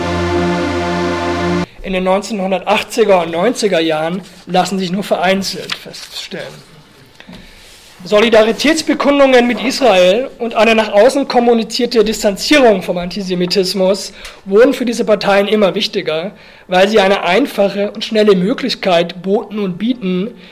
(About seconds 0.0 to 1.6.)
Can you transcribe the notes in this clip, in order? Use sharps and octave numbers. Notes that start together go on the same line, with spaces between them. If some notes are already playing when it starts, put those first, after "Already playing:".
Already playing: F2 F3 D4 F4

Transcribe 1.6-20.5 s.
in den 1980er und 90er Jahren lassen sich nur vereinzelt feststellen. Solidaritätsbekundungen mit Israel und eine nach außen kommunizierte Distanzierung vom Antisemitismus wurden für diese Parteien immer wichtiger, weil sie eine einfache und schnelle Möglichkeit boten und bieten,